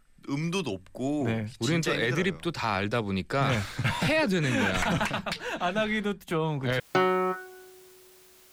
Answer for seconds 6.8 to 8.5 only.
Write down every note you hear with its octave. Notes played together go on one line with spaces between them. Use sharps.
F#3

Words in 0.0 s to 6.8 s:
음도 높고 네. 우리는 또. 애드립도 다 알다 보니까 네. 해야 되는 거야. 안 하기도 좀 그렇죠.